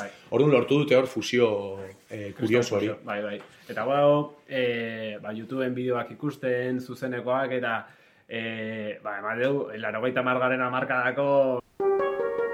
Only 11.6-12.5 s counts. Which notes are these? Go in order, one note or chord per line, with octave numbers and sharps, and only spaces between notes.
G4
C#5
A#4
A#4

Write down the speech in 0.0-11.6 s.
bai. Orduan lortu dute hor fusio e, kurioso hori. Bai, bai. Eta gau, e, ba, YouTubeen bideoak ikusten, zuzenekoak, eta e, ba, emadeu, larogeita margaren amarkadako